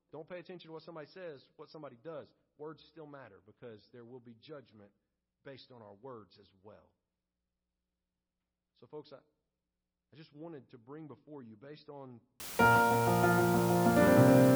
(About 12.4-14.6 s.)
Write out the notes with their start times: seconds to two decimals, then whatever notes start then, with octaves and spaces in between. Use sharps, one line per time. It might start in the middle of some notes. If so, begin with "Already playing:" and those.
12.59 A#2 A#4
12.76 A#2
12.91 A#2
13.07 F3
13.23 F3 F4
13.38 F3
13.54 A#2
13.70 F3
13.85 A#3
13.96 G3 D4
14.07 C4
14.17 C3
14.28 C4
14.33 C3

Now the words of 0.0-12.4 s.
don't pay attention to what somebody says, what somebody does. Words still matter because there will be judgment based on our words as well. So, folks, I, I just wanted to bring before you, based on